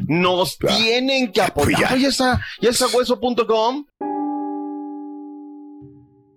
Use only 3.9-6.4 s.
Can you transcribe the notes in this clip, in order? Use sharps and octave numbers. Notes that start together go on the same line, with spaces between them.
D4 G4 G#5